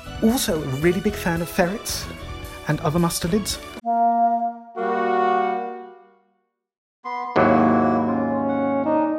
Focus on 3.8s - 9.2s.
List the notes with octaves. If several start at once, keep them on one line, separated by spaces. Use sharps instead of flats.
A#3
G3 A#3 F#4
B3 C6
G#1 D#2 F#3 A#3 E4 F#4
C#4 F4
F#5
D4 D#4